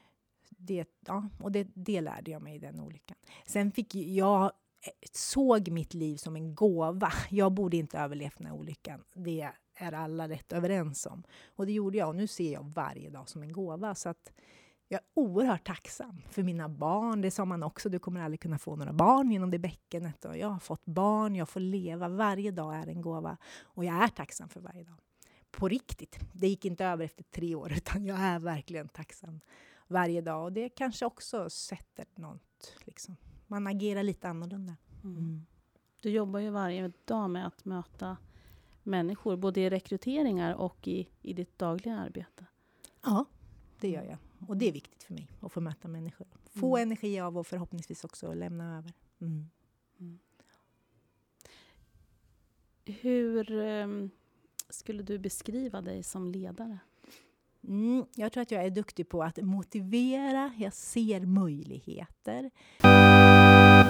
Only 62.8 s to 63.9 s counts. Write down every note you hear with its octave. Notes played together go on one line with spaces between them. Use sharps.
G2 B3 G5 D#6